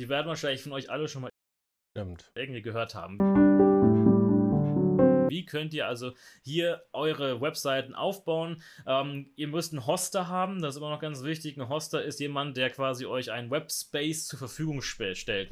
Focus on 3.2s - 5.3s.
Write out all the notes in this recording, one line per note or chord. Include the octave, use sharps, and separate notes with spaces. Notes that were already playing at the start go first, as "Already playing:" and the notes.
Already playing: G3
D4
G4
A2
G3
D4
D3
F#3
C4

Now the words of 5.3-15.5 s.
Wie könnt ihr also hier eure Webseiten aufbauen? Ähm, ihr müsst einen Hoster haben, das ist immer noch ganz wichtig. Ein Hoster ist jemand, der quasi euch einen Webspace zur Verfügung stellt.